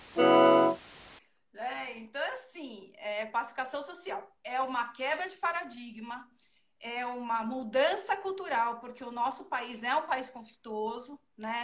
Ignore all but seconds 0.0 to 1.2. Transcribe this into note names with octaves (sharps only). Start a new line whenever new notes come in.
C#3 F#3 B3 E4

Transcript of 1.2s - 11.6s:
É, então, assim, é, pacificação social é uma quebra de paradigma, é uma mudança cultural, porque o nosso país é um país conflituoso, né?